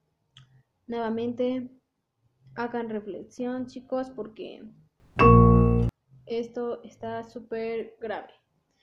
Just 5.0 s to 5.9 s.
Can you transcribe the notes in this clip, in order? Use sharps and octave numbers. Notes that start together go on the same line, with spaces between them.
A#1 A#3 C#6 E7